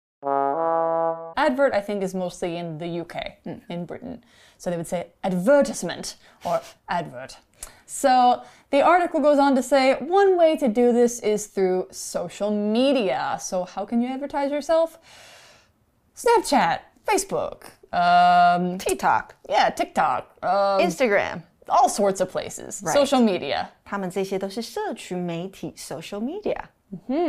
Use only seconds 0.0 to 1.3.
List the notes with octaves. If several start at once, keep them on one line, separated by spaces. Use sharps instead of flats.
C#3
E3